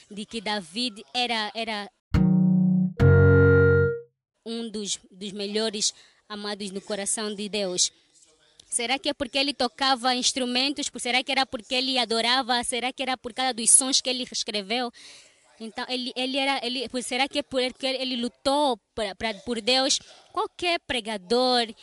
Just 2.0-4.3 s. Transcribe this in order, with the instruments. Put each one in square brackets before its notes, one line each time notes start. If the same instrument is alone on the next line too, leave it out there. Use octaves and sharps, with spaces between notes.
[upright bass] D#3 F#3
[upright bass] F#2 C#3 [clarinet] A#4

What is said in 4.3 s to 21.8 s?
um dos, dos melhores amados no coração de Deus? Será que é porque ele tocava instrumentos? Será que era porque ele adorava? Será que era por causa dos sons que ele escreveu? Então, ele, ele era, ele, será que é porque ele lutou pra, pra, por Deus? Qualquer pregador